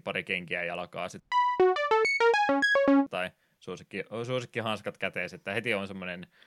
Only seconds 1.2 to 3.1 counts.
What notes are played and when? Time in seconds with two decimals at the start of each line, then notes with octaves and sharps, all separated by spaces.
1.32 B5
1.60 F#4
1.76 D5
1.91 A4
2.05 C#7
2.20 A#4
2.34 G#5
2.49 C#4
2.62 G#6
2.75 C#5
2.88 C#4